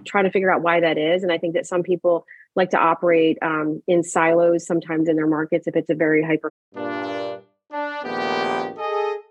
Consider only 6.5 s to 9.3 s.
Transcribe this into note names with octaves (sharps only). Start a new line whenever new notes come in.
G2 A#2 D4
D4
A#1 D#2 A3 B3 G4
G#4 A4 D#5